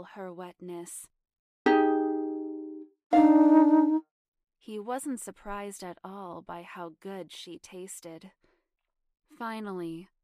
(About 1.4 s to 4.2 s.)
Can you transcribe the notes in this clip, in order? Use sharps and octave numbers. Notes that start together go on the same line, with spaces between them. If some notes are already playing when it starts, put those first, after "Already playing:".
D#4 G4 G#4
D4 D#4 F5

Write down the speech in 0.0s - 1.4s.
her wetness,